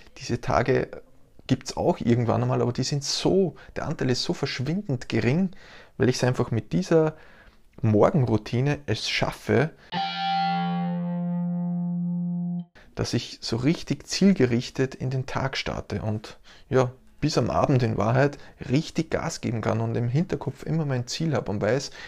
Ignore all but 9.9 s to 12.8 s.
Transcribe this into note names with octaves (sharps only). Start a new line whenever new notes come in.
F3 G5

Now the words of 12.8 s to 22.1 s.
dass ich so richtig zielgerichtet in den Tag starte und ja, bis am Abend in Wahrheit richtig Gas geben kann und im Hinterkopf immer mein Ziel habe und weiß,